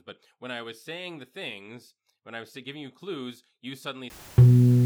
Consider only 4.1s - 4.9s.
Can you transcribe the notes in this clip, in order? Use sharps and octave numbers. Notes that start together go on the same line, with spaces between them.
B2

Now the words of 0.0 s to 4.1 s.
But when I was saying the things, when I was giving you clues, you suddenly